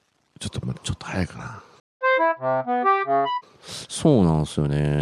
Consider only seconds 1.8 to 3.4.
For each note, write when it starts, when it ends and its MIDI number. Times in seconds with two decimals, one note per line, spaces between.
2.03 2.17 72
2.19 2.31 64
2.39 2.60 48
2.66 2.83 59
2.84 3.02 67
3.05 3.25 49
3.25 3.37 83